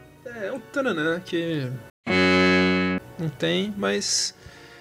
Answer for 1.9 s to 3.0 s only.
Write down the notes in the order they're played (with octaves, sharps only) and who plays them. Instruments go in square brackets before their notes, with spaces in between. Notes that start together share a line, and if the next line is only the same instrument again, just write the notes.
[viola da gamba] F#2 F#3